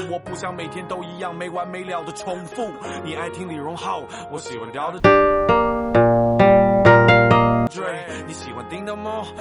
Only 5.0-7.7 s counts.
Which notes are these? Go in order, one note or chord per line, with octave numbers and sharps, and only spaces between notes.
D4 G4
A#3
A#2
G3
A#2 A#4
F5
A#3 D#5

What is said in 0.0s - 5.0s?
我不想每天都一样没完没了的重复。你爱听李荣浩，我喜欢 Dr.